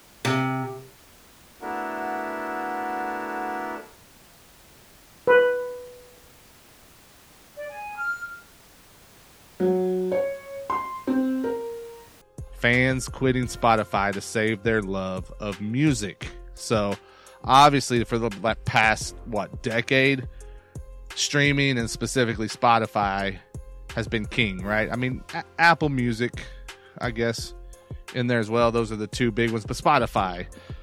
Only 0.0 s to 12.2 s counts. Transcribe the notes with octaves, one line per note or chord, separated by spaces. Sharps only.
C3
A3 B3 D4 E4 F#4 A#4
B4
D5
G#5
F6
F#3
C#5
C6
C4
A#4